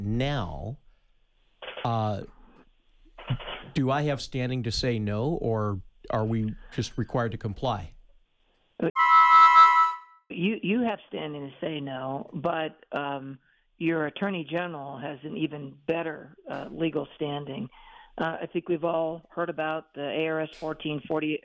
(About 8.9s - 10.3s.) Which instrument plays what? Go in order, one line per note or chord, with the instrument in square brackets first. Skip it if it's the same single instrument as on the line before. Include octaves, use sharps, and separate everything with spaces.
[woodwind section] B5 C6 E6